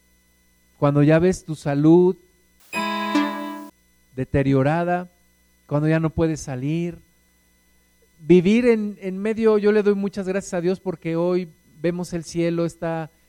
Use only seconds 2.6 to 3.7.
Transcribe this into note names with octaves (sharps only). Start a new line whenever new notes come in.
G#3 E4 D#7
D4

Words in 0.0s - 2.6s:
cuando ya ves tu salud